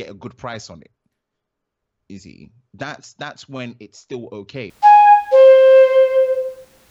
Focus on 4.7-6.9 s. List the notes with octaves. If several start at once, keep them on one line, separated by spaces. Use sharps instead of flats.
G#5
C5